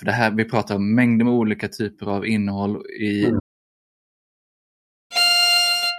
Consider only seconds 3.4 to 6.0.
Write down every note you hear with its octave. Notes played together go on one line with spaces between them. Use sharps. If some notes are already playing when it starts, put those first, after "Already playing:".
F5 F6